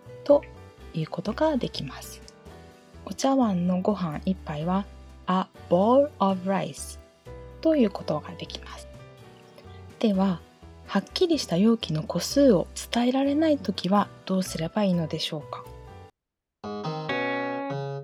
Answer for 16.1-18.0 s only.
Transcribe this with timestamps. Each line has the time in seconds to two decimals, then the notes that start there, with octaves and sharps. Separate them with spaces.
16.64 G#2
16.84 D#3 C4 D#4
17.09 B2 C#4
17.70 C#3